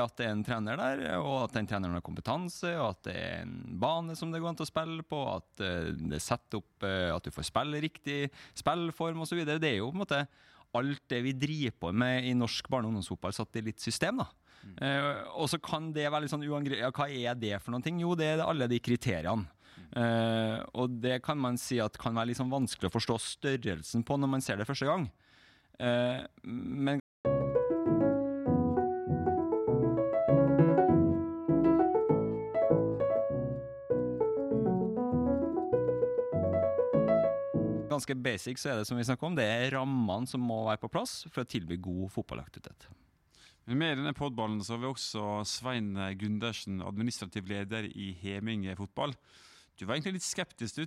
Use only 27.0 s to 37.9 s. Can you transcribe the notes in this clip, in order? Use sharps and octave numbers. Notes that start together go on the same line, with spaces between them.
C#2 B2 C#5
C#5
B4
E4
B1 A2 E3 E4
C#4
F#1 E2 C#3 E3 B3
F#4
F#1 E2 E3
F#4
E4
A4
C#2 B2 A4
E4
C#5
E5
C#2 C#3 E3 C#5
C#4
C#4
E3
C#4
F#4
F#1 E2 C#3 E3 E4
C#2 C#3 E3 E4
E4
F#4
A4
A1 A2 E3 A4
E5
C#5
A1 A2 E3 B4
C#5
E5
C#5
C#2 B2
B1 B2 B4
A4
C#4
C#2 B2 A3
F#3
A3
B3
E1 E2 E3 B3
C#4
E4
E4
F#4
B1 B2 B4
B4
B4
B4
F#1 F#2 E3 E5
C#5
E5
C#5
B4
A1 A2 E3 C#5
E5
C#5
B1 A2 E3